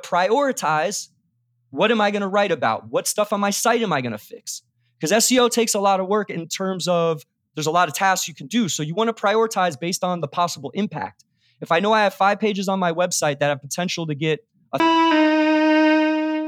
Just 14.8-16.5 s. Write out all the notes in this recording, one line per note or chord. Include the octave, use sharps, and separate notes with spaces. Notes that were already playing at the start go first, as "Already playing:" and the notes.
Already playing: E4
D#4